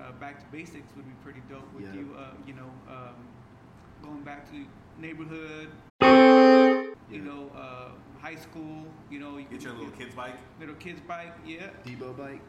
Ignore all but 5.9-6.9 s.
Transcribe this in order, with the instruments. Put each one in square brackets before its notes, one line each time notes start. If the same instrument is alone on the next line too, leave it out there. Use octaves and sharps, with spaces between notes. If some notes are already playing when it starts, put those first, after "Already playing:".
[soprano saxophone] C4 [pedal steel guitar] G#4 A4 C#6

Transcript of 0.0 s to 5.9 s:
uh, back to basics would be pretty dope with Yeah. you. Uh, you know, um, going back to neighborhood.